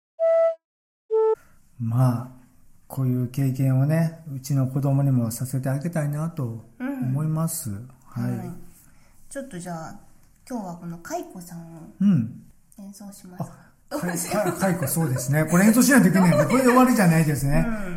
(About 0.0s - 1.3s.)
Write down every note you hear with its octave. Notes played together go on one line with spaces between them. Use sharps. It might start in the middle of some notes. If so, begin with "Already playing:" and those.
E5
A4